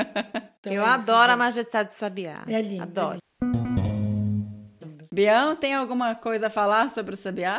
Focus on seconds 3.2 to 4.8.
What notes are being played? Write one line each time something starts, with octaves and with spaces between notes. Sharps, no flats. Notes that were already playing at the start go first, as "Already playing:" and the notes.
B3
A#2
B3
F#2
G#2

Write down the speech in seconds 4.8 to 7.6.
é lindo. Bião, tem alguma coisa a falar sobre o sabiá?